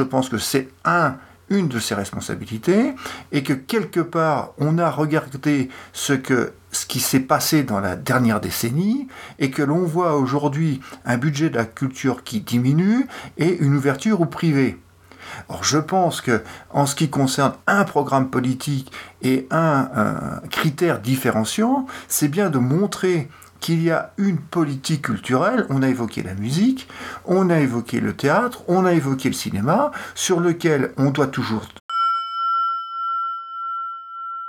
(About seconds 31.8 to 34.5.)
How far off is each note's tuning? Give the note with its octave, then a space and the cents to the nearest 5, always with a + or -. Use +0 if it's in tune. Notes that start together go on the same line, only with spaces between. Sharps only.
E6 +45